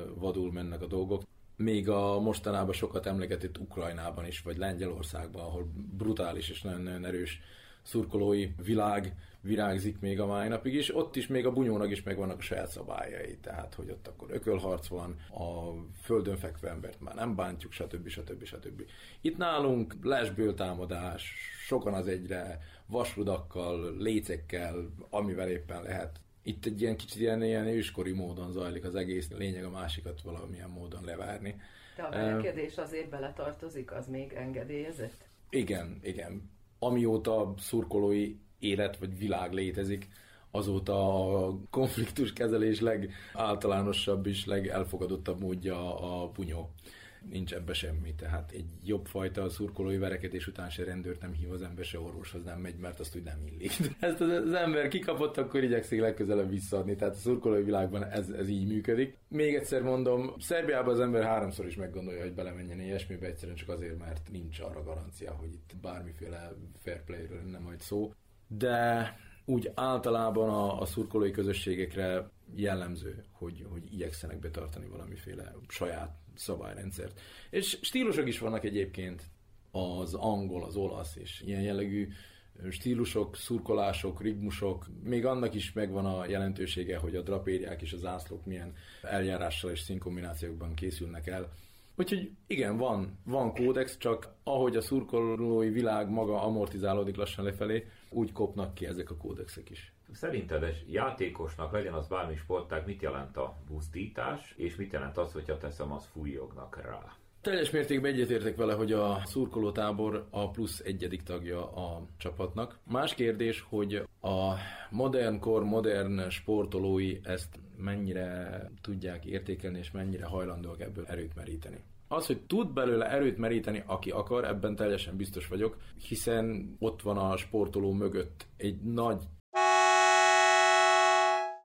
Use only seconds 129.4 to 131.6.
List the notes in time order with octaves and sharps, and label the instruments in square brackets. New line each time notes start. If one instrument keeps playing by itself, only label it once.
[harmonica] F#4 E5 G#5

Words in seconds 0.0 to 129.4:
vadul mennek a dolgok még a mostanában sokat emlegetett Ukrajnában is, vagy Lengyelországban, ahol brutális és nagyon-nagyon erős szurkolói világ virágzik még a mai napig is, ott is még a bunyónak is megvannak a saját szabályai, tehát hogy ott akkor ökölharc van, a földön fekvő embert már nem bántjuk, stb. stb. stb. Itt nálunk lesből támadás, sokan az egyre vasrudakkal, lécekkel, amivel éppen lehet itt egy ilyen kicsit ilyen, ilyen őskori módon zajlik az egész, lényeg a másikat valamilyen módon levárni. De a verekedés azért beletartozik, az még engedélyezett? Igen, igen. Amióta szurkolói élet vagy világ létezik, azóta a konfliktus kezelés legáltalánosabb és legelfogadottabb módja a bunyó nincs ebbe semmi. Tehát egy jobb fajta szurkolói verekedés után se rendőrt nem hív az ember, se orvoshoz nem megy, mert azt úgy nem illik. Ezt az, ember kikapott, akkor igyekszik legközelebb visszaadni. Tehát a szurkolói világban ez, ez így működik. Még egyszer mondom, Szerbiában az ember háromszor is meggondolja, hogy belemenjen ilyesmibe, egyszerűen csak azért, mert nincs arra garancia, hogy itt bármiféle fair play-ről lenne majd szó. De úgy általában a, a szurkolói közösségekre jellemző, hogy, hogy igyekszenek betartani valamiféle saját szabályrendszert. És stílusok is vannak egyébként, az angol, az olasz és ilyen jellegű stílusok, szurkolások, rigmusok, még annak is megvan a jelentősége, hogy a drapériák és az zászlók milyen eljárással és színkombinációkban készülnek el. Úgyhogy igen, van, van kódex, csak ahogy a szurkolói világ maga amortizálódik lassan lefelé, úgy kopnak ki ezek a kódexek is. Szerinted egy játékosnak legyen az bármi sportág, mit jelent a buzdítás, és mit jelent az, hogyha teszem, az fújognak rá? Teljes mértékben egyetértek vele, hogy a szurkolótábor a plusz egyedik tagja a csapatnak. Más kérdés, hogy a modern kor, modern sportolói ezt mennyire tudják értékelni, és mennyire hajlandóak ebből erőt meríteni. Az, hogy tud belőle erőt meríteni, aki akar, ebben teljesen biztos vagyok, hiszen ott van a sportoló mögött egy nagy